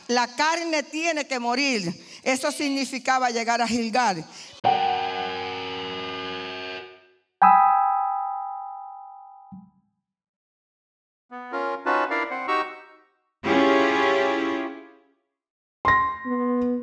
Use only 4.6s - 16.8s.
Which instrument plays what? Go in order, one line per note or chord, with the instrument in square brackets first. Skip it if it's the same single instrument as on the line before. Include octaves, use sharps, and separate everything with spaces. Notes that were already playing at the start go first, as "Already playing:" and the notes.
[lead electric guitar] F#4 A#4 [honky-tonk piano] F#5 G5
[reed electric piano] G5 G#5 B5 D#6 E6
[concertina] B3
C#4 F4 A#4
C#4 D#4 F4 F#4 B4 A5
D4 E4 A#4 D5 F5
C4 C5 F#5
D#4 F#4 G4 A#5 C#6 E6
[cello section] C#4 E4 F4 G4 G#4
[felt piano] C6 A#6
[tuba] B3